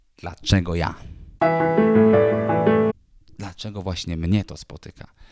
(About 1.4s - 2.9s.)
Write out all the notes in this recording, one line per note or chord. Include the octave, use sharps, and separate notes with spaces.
E3 E5
E3
A3
A2
A2 D5
A2
E3
A3